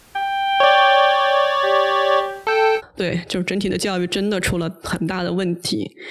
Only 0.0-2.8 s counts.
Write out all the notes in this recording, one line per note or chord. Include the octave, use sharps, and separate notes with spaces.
G5
C#5 D5
G4
A4 G5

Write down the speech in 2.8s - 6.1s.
对，就是整体的教育真的出了很大的问题。